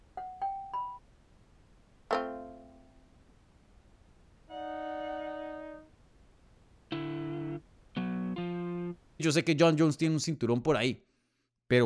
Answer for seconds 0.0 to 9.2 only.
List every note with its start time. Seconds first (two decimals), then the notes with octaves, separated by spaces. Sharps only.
0.17 F#5
0.42 G5
0.74 B5
2.11 A3 C4 F4
4.50 D#4 D5 F#5
6.92 D3 E4
7.97 F#3 B3
8.36 F3 F4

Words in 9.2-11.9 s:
yo sé que John Jones tiene un cinturón por ahí, pero